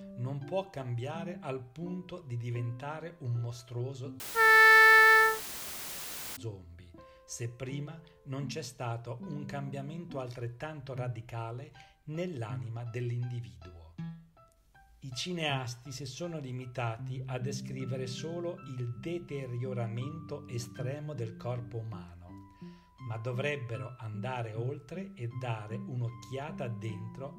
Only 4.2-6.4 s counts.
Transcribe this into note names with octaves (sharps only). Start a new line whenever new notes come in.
A4